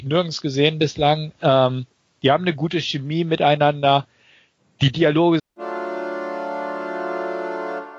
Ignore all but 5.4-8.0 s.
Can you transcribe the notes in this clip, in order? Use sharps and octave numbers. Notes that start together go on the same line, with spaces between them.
F#3 A3 D4 F4